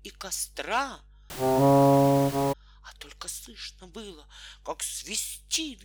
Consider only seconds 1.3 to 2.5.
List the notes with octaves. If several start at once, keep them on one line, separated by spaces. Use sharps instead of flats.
C3
C#3
C#3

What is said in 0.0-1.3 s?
и костра,